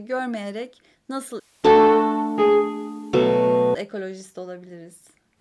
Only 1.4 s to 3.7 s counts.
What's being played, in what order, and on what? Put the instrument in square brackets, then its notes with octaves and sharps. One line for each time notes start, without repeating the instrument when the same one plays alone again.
[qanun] A3 D4 F#4 [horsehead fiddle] A4
[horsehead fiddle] G#4
[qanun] B2 F#3 A3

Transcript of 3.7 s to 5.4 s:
ekolojist olabiliriz?